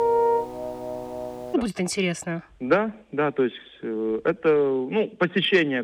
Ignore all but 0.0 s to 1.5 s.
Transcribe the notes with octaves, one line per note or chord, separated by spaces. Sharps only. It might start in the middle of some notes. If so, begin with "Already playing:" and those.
Already playing: B2 A#4
D#4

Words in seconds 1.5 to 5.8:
да. будет интересно? Да, да, то есть э, это ну, посещения,